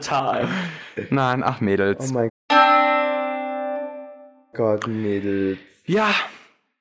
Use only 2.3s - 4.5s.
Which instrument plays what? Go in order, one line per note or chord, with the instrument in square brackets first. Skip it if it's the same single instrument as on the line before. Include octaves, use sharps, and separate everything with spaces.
[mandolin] C4 D4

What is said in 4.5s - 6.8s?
Gott, Mädels. Ja.